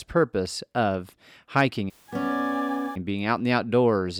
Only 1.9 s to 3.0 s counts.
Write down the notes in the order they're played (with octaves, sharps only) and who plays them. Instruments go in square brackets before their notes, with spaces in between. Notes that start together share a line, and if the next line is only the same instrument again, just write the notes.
[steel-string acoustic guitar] B3 C#4 [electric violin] D5 G#5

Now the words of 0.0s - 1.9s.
purpose of hiking